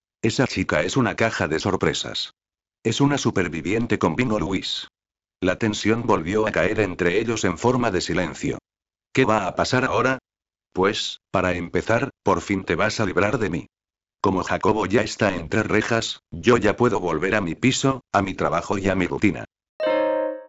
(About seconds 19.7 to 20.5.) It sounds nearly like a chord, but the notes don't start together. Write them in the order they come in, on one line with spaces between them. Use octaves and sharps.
D#5 C5 D#4 C#5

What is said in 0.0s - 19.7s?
Esa chica es una caja de sorpresas. Es una superviviente, convino Luis. La tensión volvió a caer entre ellos en forma de silencio. ¿Qué va a pasar ahora? Pues, para empezar, por fin te vas a librar de mí. Como Jacobo ya está entre rejas, yo ya puedo volver a mi piso, a mi trabajo y a mi rutina.